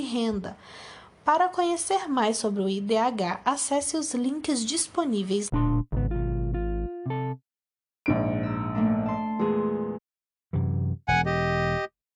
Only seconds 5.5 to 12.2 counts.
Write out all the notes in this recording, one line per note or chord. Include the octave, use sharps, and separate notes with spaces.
D1 A#2 D4 C6
G#1 C#2 G#2 B3
B1 F4
F4
C3 A4
A#1 G#2 D7
A#5 E6
A3 A#3 D4
A5 C6
E2 A#2 G#3 G#4
F#2 C3 E3
E1 F#5 G#5
G4 D#5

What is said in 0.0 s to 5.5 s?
renda. Para conhecer mais sobre o IDH, acesse os links disponíveis